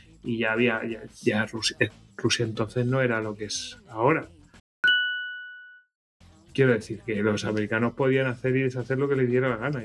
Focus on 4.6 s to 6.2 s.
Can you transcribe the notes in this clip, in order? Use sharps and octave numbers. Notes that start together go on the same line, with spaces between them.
F#6 F#7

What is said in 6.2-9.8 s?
Quiero decir que los americanos podían hacer y deshacer lo que les diera la gana